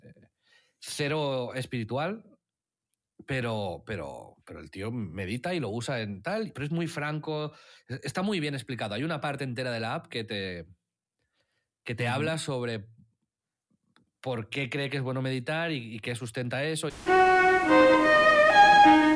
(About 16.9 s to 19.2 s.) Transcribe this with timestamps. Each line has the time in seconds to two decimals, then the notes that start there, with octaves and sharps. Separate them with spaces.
17.07 F#4
17.66 D#4 C5
18.03 D#5
18.53 G#5
18.84 D#4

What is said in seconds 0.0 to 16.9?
eh, cero espiritual, pero, pero, pero el tío medita y lo usa en tal, pero es muy franco, está muy bien explicado. Hay una parte entera de la app que te, que te habla sobre por qué cree que es bueno meditar y, y qué sustenta eso